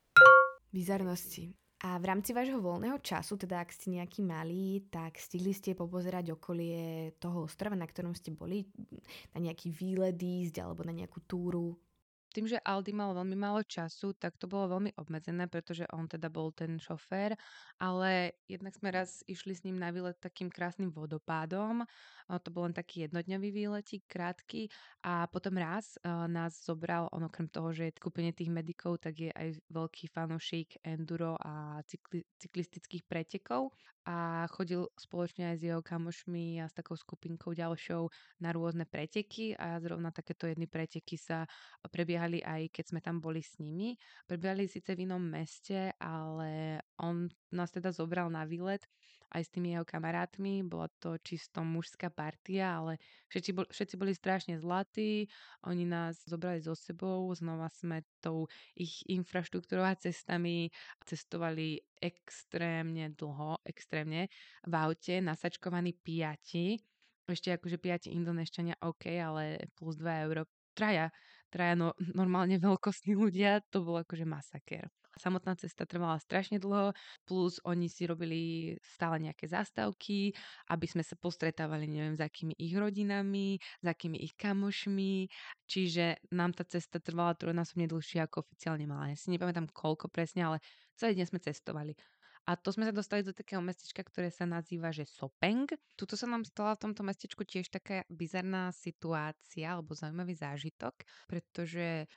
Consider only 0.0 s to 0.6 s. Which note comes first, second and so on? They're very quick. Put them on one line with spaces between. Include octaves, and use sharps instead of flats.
F6 C5 C#6